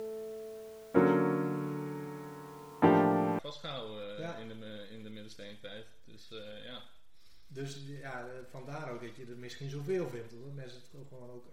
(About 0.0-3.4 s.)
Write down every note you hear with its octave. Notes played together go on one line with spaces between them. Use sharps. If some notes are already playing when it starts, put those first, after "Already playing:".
Already playing: A3
D3 F#3 A#3 C#4
A2 F3 A#3 D4 G4